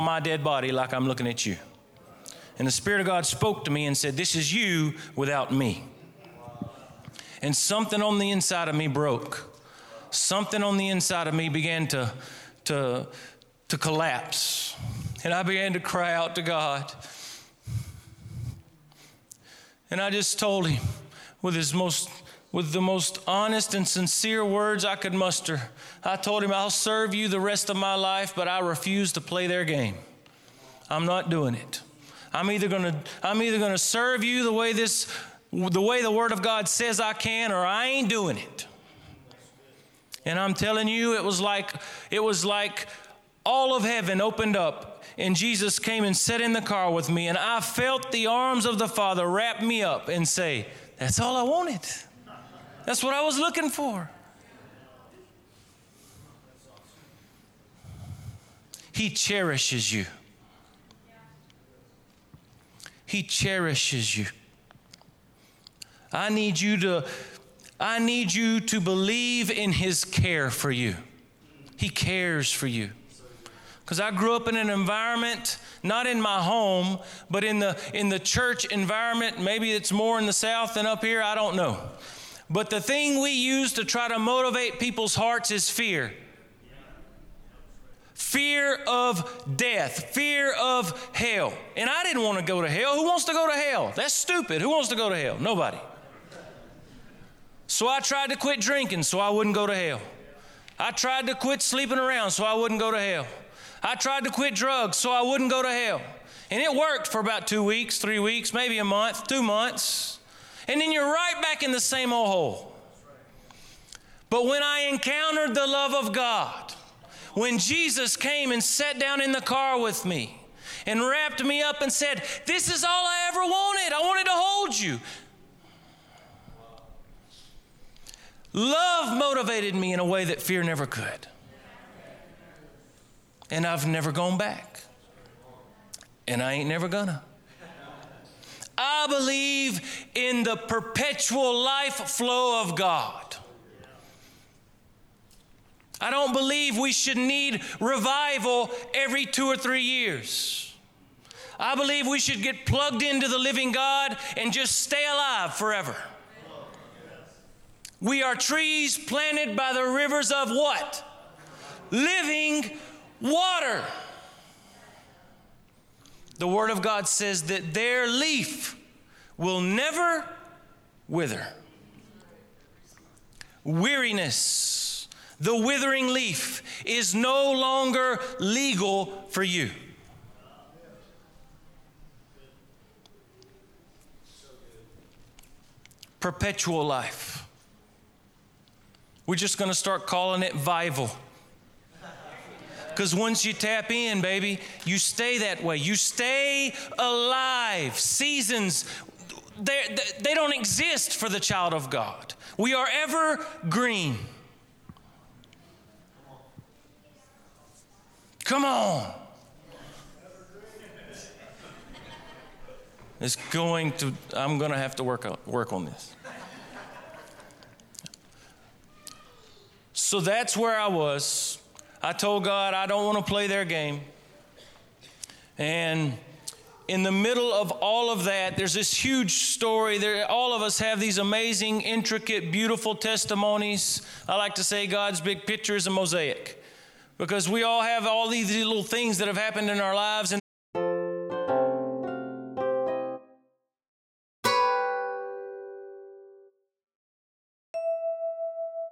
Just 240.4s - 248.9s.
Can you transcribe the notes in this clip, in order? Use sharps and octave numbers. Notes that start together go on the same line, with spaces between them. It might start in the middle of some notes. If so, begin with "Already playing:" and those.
F3 A4
D4 C5 F#5
C3 A3 C4 C#4
F#4 F5
C4 G4
E4 D#5
G4 B4 C#5
E5